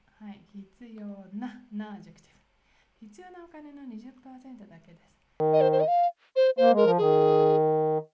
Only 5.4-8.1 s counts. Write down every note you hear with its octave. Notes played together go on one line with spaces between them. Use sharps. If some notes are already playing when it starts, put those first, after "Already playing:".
Already playing: D#3
D#5
C5
C5
D#5
F5
C5
A#3 C5
G#3
A#4
F3
D#3 G#4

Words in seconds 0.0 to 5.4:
はい、必要な、な、 adjecti ブ。必要なお金の20%だけです。